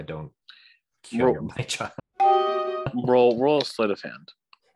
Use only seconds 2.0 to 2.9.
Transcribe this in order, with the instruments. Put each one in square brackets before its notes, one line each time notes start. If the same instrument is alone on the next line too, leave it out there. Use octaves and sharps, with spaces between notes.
[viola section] F#4 G4 D#5 [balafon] G5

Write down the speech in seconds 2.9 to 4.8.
roll roll a sleight of hand.